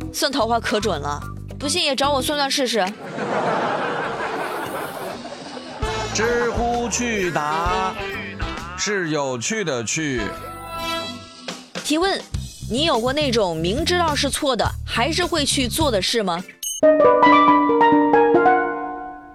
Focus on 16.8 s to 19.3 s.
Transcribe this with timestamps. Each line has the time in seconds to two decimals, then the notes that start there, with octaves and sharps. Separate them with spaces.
16.83 D4 D#5
17.00 B4 D5
17.23 D4 B5
17.32 D6
17.48 D4 B5
17.69 A#4
17.81 A#5
17.92 D4
18.13 A#4 G#5
18.34 F4 F5
18.46 F#5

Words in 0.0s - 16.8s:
算桃花可准了，不信也找我算算试试。知乎去答是有趣的去。提问：你有过那种明知道是错的还是会去做的事吗？